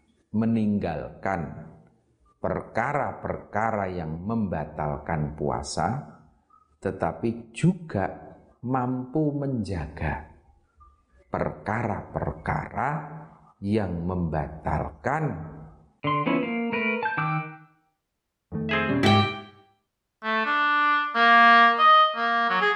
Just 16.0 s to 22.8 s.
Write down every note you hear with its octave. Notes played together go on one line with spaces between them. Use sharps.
D3 C6
F3 B3 C#4 E4
A#3
A3 A#4 B4
A5 G6
D#3 G5 D6 E6 F#6
F2 D#3 A3
C4 G#4 E5
E1 B2 G3 C#4
C2 G#2 E4 F#4 G4 G5
A3
D4
A#3
D#5
A#3
F#3
G#4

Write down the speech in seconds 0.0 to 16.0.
meninggalkan perkara-perkara yang membatalkan puasa, tetapi juga mampu menjaga perkara-perkara yang membatalkan